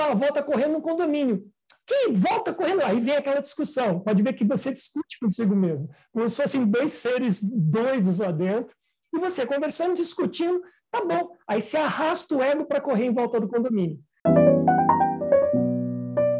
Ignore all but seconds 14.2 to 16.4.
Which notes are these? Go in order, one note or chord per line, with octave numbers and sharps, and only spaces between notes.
F#2 E3 G3 B3 E5
D5
C#5
F#5
G5
A#5
G5
D5
C#5
D5
B2 F#3 B3
D5